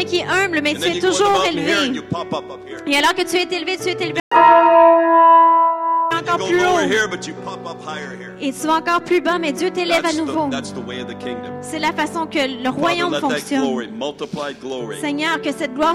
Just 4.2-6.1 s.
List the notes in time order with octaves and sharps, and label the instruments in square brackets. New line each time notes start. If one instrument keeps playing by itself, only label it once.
[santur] E4 D#5 F5 A#5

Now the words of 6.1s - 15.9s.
And encore plus haut. here. Et tu vas encore plus bas, mais Dieu t'élève à nouveau. C'est la façon que le royaume fonctionne. glory, multiplied glory, Seigneur, que cette gloire